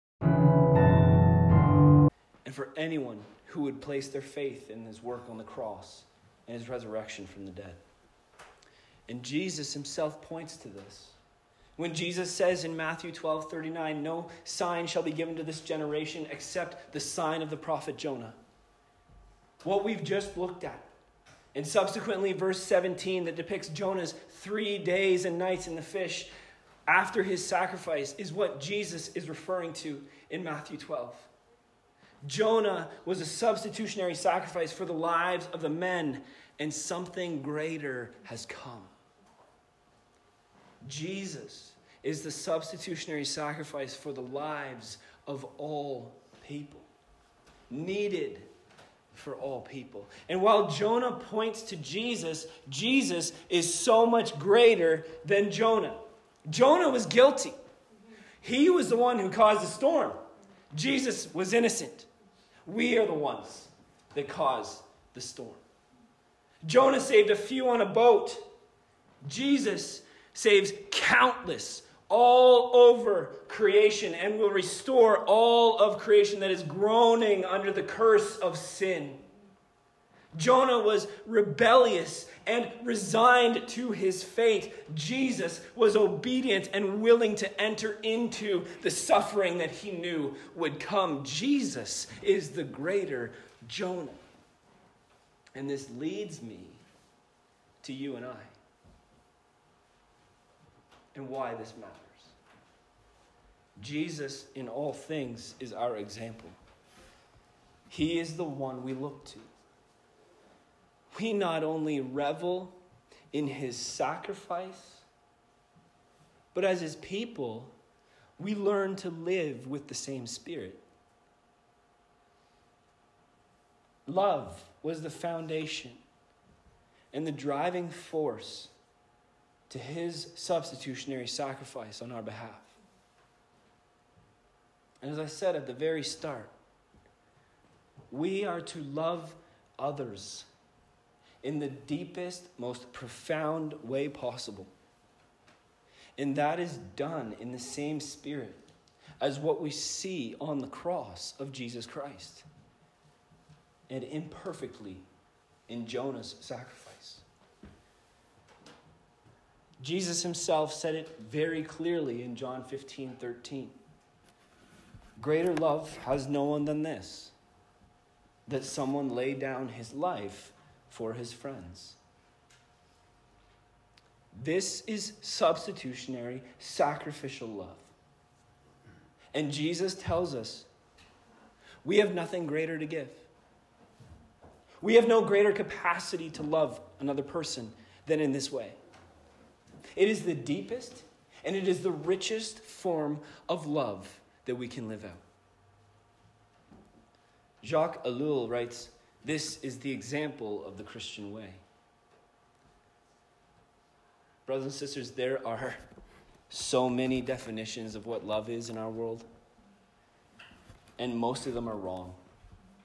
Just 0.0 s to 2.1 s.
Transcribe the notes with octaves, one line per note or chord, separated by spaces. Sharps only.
E1 C#3 E3 B5
F#1 B2 A#4 A5 A#5 A#6
G1 E2 D3 C6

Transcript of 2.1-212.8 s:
and for anyone who would place their faith in his work on the cross and his resurrection from the dead. And Jesus himself points to this. When Jesus says in Matthew 12 39, No sign shall be given to this generation except the sign of the prophet Jonah. What we've just looked at. And subsequently, verse 17 that depicts Jonah's three days and nights in the fish after his sacrifice is what Jesus is referring to in Matthew 12. Jonah was a substitutionary sacrifice for the lives of the men, and something greater has come. Jesus is the substitutionary sacrifice for the lives of all people, needed for all people. And while Jonah points to Jesus, Jesus is so much greater than Jonah. Jonah was guilty. He was the one who caused the storm. Jesus was innocent. We are the ones that cause the storm. Jonah saved a few on a boat. Jesus saves countless all over creation and will restore all of creation that is groaning under the curse of sin. Jonah was rebellious and resigned to his fate. Jesus was obedient and willing to enter into the suffering that he knew would come. Jesus is the greater Jonah. And this leads me to you and I and why this matters. Jesus, in all things, is our example. He is the one we look to we not only revel in his sacrifice, but as his people, we learn to live with the same spirit. Love was the foundation and the driving force to his substitutionary sacrifice on our behalf. And as I said at the very start, we are to love others in the deepest, most profound way possible. And that is done in the same spirit as what we see on the cross of Jesus Christ and imperfectly in Jonah's sacrifice. Jesus himself said it very clearly in John 15 13. Greater love has no one than this that someone lay down his life for his friends. This is substitutionary, sacrificial love. And Jesus tells us we have nothing greater to give. We have no greater capacity to love another person than in this way. It is the deepest and it is the richest form of love that we can live out. Jacques Ellul writes this is the example of the Christian way. Brothers and sisters, there are so many definitions of what love is in our world, and most of them are wrong.